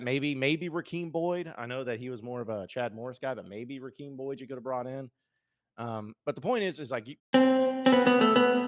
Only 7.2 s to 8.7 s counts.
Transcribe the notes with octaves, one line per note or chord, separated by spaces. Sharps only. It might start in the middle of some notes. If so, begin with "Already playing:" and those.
C4
C4
B3
B3
A3
B3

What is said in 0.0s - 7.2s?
Maybe maybe Rakeem Boyd. I know that he was more of a Chad Morris guy, but maybe Rakeem Boyd you could have brought in. Um, but the point is, is like